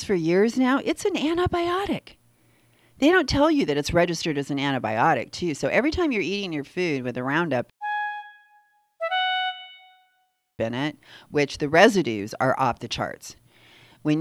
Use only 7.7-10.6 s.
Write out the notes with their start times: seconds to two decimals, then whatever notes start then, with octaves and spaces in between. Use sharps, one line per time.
7.81 G#5
9.01 E5
9.10 F#5